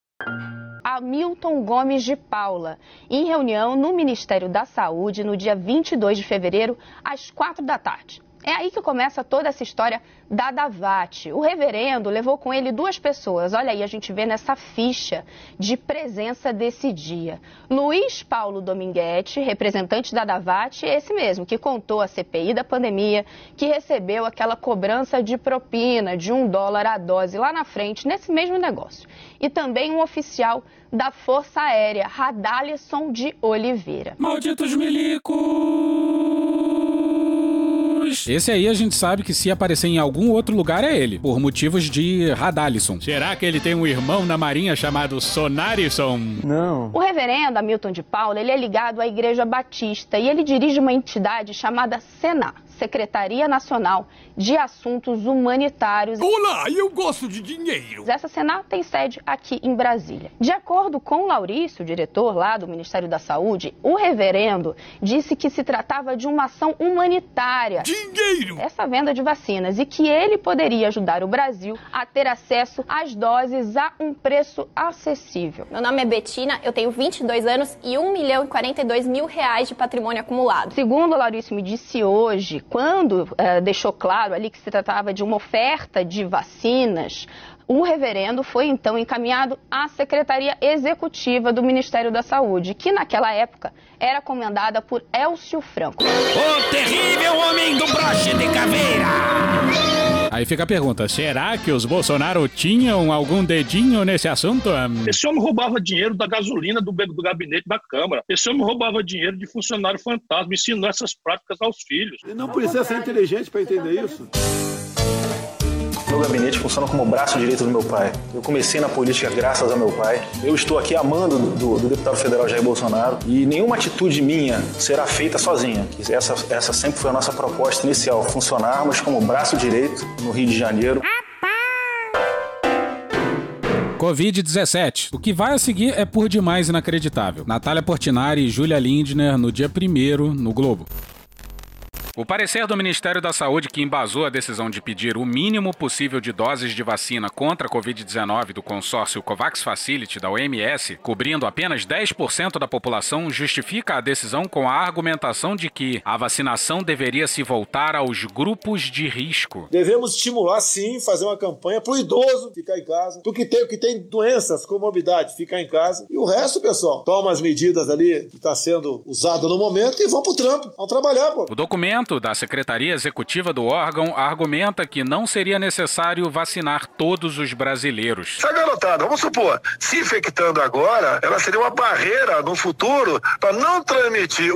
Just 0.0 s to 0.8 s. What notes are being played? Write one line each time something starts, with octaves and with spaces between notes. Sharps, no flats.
G6
A#2 F6